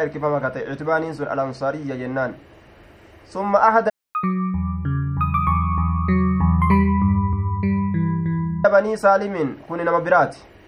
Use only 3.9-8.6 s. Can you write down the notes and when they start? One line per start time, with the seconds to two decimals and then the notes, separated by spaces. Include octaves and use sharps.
4.15 D#6
4.23 F#3 D6
4.54 E2
4.85 C#3
5.17 E2 D#6
5.34 D6
5.47 E2 C#6
5.78 E2
6.08 F#3
6.40 E2
6.62 C6
6.70 G3 B5
7.02 G2
7.33 G2
7.63 G3
7.94 E3
8.26 E3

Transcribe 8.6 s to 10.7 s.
بني سالم كن نما برات